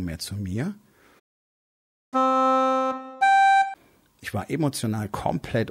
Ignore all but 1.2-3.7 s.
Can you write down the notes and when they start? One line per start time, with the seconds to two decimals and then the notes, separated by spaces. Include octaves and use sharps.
2.14 C4
3.22 G5